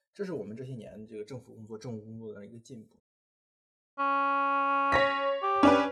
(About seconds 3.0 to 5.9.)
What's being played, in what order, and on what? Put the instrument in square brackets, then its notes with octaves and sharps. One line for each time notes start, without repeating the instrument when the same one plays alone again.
[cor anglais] C#4
[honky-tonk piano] C#5 A#6 B6
[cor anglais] G4
[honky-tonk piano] C#4 D4 B4